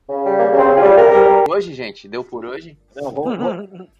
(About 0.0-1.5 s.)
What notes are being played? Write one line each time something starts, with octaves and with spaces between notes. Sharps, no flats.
C#3
G3
C#3 A#3
C#3 C4
C#3
F4 G#4
G3
C3 G4 A#4
G3
G3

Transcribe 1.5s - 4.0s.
hoje, gente? Deu por hoje? Não, vamos-